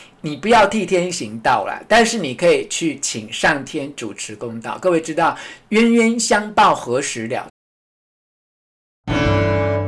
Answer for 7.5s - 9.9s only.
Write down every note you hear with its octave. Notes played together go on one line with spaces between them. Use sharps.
D#1 D3 E3 C4 C#4
G2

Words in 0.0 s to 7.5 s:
你不要替天行道了，但是你可以去请上天主持公道。各位知道冤冤相报何时了？